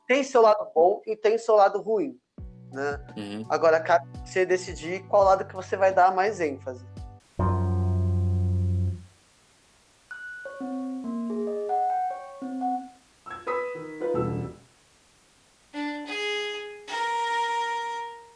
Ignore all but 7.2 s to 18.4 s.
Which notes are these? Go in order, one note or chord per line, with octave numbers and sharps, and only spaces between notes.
F#2 F3
F#6
C#5
C4
A#3
G#4
D#5
F#5
G5
C#5
C4
F#5
E6 G#6
B4 B5 D#6 E6 B6
D#3
D#4 F4 B4
E1 C#2 G3 A4 E6
D4
G#4
A#4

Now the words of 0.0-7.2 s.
Tem seu lado bom e tem seu lado ruim né? Uhum. Agora, cabe você decidir qual lado que você vai dar mais ênfase.